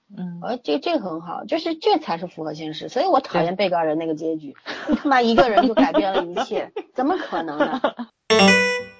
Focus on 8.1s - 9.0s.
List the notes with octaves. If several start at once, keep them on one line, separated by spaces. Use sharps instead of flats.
A3
G3
B4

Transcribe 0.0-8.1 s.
嗯，呃，这这很好，就是这才是符合现实，所以我讨厌被告人那个结局，他妈一个人就改变了一切，怎么可能呢？